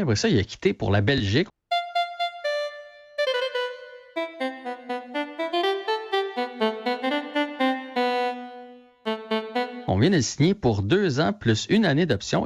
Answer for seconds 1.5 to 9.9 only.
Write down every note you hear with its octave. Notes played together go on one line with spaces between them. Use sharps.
F5
F5
F5
D5
D5
C5
B4
C5
B4
E4
C4
B3
B3
D4
E4
F4
G4
A4
G4
B3
A3
B3
C4
D4
D4
C4
B3
A3
A3
B3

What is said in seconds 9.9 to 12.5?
On vient de le signer pour deux ans plus une année d'option.